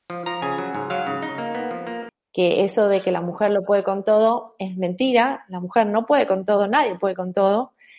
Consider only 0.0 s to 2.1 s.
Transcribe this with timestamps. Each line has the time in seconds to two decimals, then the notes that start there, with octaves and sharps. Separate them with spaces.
0.10 F3
0.26 F3 A#5
0.42 C#3 G#5
0.58 F#3
0.75 G#2
0.90 F#3 F5
1.07 C#3
1.22 D#4
1.38 A#3
1.55 B3
1.71 F3
1.87 A#3